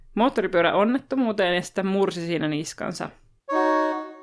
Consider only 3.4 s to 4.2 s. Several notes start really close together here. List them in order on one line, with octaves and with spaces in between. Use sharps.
C#5 D#4 F#4